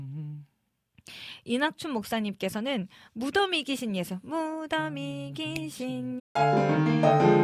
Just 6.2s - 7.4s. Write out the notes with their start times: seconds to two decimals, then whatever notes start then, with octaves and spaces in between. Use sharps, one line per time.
6.35 D3 F5 G#5
6.53 G3 C4
6.69 D#3
6.86 A#3
7.03 D3 D#5 G5
7.20 F3 G#3 C4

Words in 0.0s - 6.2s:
음, 이낙춘 목사님께서는 무덤이 귀신 예수, 무덤이 귀신